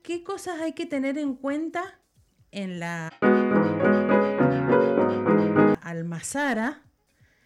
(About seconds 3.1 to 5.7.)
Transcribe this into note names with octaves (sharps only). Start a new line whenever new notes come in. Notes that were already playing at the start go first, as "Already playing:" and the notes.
G#3 B3 F#4
G#2 E3 G#3
G#3 B3 F#4 C#5
G#3 C#4 G#4 B4
E2 C#3 F#3
F#3 A#3 C#4 G#4 B4
G#2 F#3 B3 D#4
G#2 E3 G#3 D#4 G#4
D#3 G#3 B3 D#4 G#4